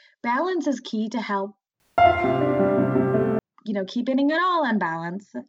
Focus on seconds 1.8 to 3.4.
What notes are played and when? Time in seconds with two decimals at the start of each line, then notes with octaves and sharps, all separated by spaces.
1.98 F5
2.05 F4 E5
2.24 C3
2.41 D4
2.59 G3
2.78 C3
2.95 C3
3.14 A3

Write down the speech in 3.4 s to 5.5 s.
you know, keeping it all in balance